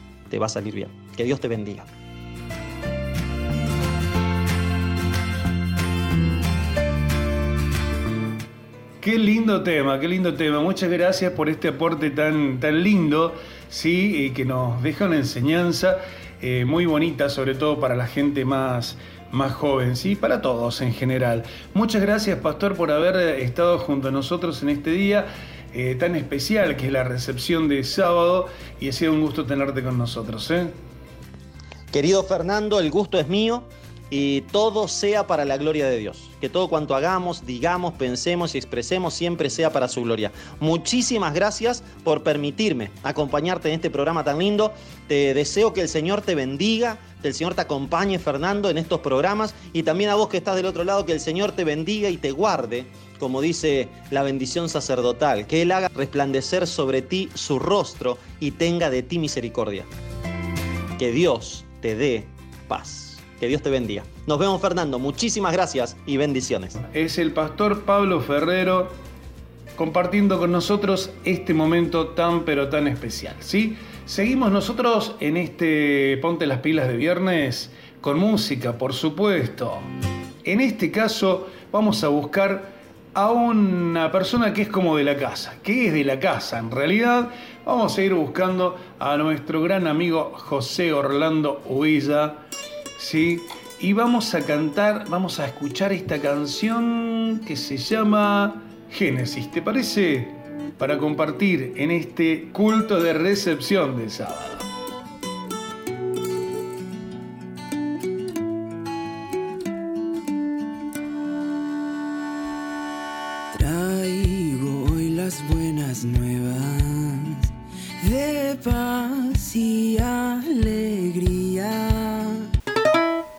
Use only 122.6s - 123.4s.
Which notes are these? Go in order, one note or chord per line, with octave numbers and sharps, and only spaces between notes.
G#4
A4
D#5
E4